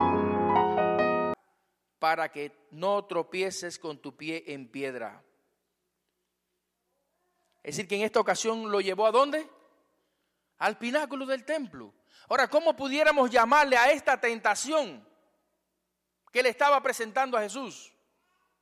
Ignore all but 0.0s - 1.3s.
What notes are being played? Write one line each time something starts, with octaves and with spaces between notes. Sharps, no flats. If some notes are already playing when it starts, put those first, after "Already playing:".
Already playing: F#2 F3 G#3 B3 G#5 B5 C#6
G#3
F3
B5
G#3 F#5 A#5
F3 D#5 F#5
B3 D#5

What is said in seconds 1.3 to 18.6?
para que no tropieces con tu pie en piedra. Es decir, que en esta ocasión lo llevó a dónde? Al pináculo del templo. Ahora, ¿cómo pudiéramos llamarle a esta tentación que le estaba presentando a Jesús?